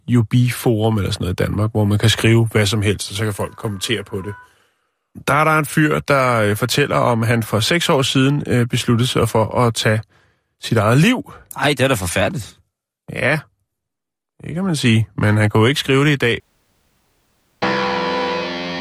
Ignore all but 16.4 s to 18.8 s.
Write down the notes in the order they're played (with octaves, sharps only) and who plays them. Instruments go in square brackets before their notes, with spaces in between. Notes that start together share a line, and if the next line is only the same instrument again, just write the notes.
[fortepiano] C2 [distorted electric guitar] F2 [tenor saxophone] B4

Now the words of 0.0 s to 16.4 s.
UB-forum eller sådan noget i Danmark, hvor man kan skrive hvad som helst, og så kan folk kommentere på det. Der er der en fyr, der øh, fortæller om, at han for seks år siden øh, besluttede sig for at tage sit eget liv. Nej, det er da forfærdeligt. Ja, det kan man sige. Men han kunne ikke skrive det i dag,